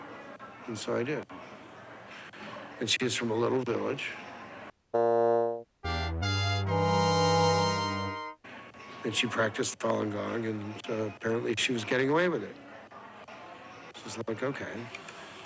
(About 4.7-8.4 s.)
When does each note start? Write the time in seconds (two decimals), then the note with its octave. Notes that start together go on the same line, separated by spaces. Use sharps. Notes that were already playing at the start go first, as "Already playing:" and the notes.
4.94 A#2
5.84 E2 D4 G4 F5
6.22 G2 G#4 F5
6.67 E3 D#4 A#4 C6